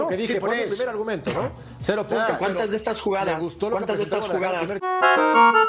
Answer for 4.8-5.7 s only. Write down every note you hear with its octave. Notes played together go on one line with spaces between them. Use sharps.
F#4
F#4 C5 E5 G#5 C6 F6
D#4 A#4 C5
A#3 A#4 C#6 F6
A4 F6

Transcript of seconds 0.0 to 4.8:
lo no, que dije, sí, por fue eso. primer argumento, ¿no? Cero puntos. ¿Cuántas de estas jugadas? Me gustó lo que ¿Cuántas de estas Guadalajara el jugadas